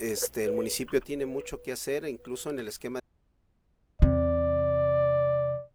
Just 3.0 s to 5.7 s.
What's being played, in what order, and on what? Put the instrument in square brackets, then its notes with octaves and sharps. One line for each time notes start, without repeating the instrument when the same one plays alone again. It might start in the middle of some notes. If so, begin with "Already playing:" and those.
[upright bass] E2 C3 [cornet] D5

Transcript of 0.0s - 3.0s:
este, el municipio tiene mucho que hacer, incluso en el esquema